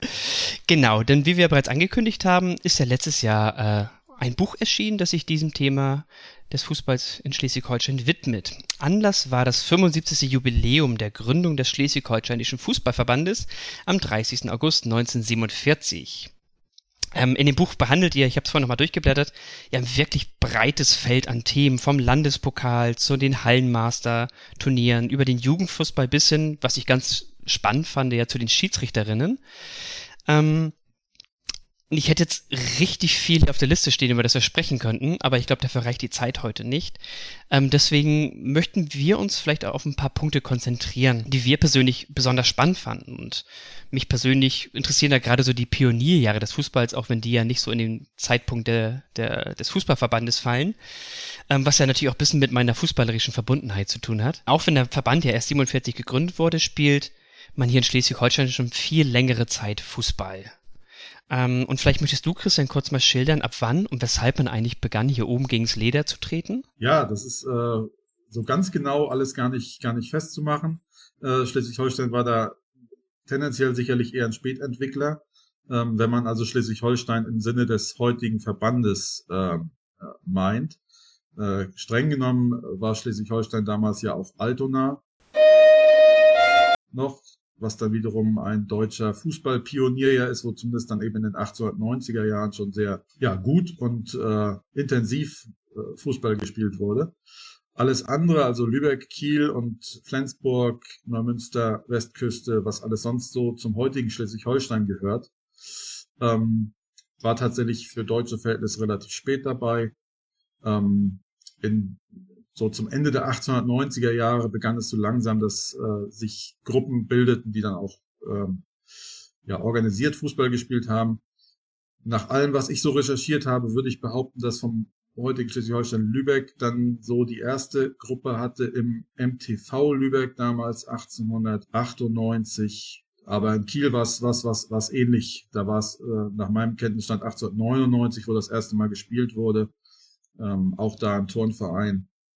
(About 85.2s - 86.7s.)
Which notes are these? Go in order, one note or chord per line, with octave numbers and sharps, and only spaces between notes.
D#5
D#5
F5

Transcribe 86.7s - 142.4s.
noch, was dann wiederum ein deutscher Fußballpionier ja ist, wo zumindest dann eben in den 1890er Jahren schon sehr ja gut und äh, intensiv äh, Fußball gespielt wurde. Alles andere, also Lübeck, Kiel und Flensburg, Neumünster, Westküste, was alles sonst so zum heutigen Schleswig-Holstein gehört, ähm, war tatsächlich für deutsche Verhältnisse relativ spät dabei. Ähm, in so zum Ende der 1890er Jahre begann es so langsam, dass äh, sich Gruppen bildeten, die dann auch ähm, ja, organisiert Fußball gespielt haben. Nach allem, was ich so recherchiert habe, würde ich behaupten, dass vom heutigen Schleswig-Holstein Lübeck dann so die erste Gruppe hatte im MTV Lübeck damals 1898. Aber in Kiel war es was, was, was ähnlich. Da war es äh, nach meinem Kenntnisstand 1899, wo das erste Mal gespielt wurde. Ähm, auch da im Turnverein.